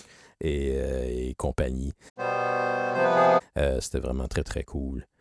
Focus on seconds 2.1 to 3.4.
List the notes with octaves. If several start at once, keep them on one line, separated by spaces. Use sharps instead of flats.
B2 G3 B3 C5
C3 F3 B3 C5
B4
G#4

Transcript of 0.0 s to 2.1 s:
et, euh, et compagnie.